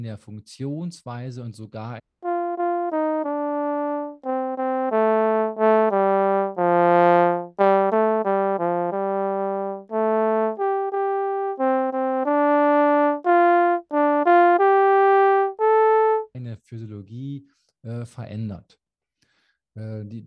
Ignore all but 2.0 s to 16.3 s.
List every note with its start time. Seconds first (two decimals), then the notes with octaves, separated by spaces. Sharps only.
2.24 F4
2.57 F4
2.91 D#4
3.24 D4
4.25 C4
4.57 C4
4.91 A3
5.58 A3
5.91 G3
6.58 F3
7.59 G3
7.92 A3
8.25 G3
8.59 F3
8.92 G3
9.92 A3
10.59 G4
10.92 G4
11.59 C4
11.92 C4
12.25 D4
13.25 F4
13.92 D4
14.26 F4
14.59 G4
15.60 A4